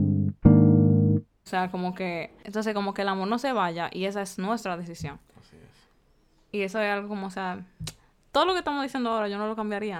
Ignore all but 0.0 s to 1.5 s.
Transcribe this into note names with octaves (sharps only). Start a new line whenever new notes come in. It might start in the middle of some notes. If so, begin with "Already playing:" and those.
Already playing: G2 D3 G#3 C4
G#2 D#3 A#3 D4